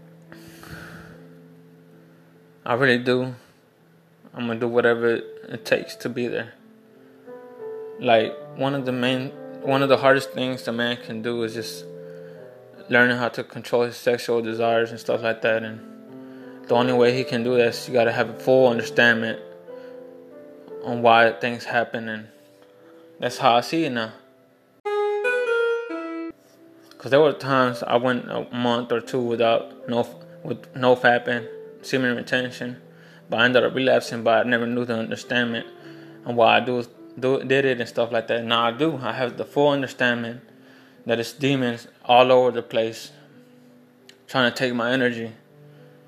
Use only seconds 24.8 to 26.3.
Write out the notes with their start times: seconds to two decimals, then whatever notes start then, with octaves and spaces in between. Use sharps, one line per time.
24.86 G#4
25.24 B4
25.46 A#4
25.90 E4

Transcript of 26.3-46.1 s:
Cause there were times I went a month or two without no with no fapping, semen retention, but I ended up relapsing. But I never knew the understanding and why I do, do did it and stuff like that. Now I do. I have the full understanding that it's demons all over the place trying to take my energy.